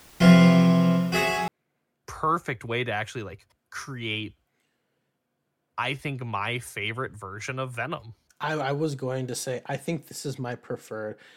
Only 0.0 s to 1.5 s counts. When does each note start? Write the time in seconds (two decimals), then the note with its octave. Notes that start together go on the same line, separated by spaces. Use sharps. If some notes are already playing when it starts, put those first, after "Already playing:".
0.20 C3 E3 F3 F4
1.12 F#4 G#4 E5 F#5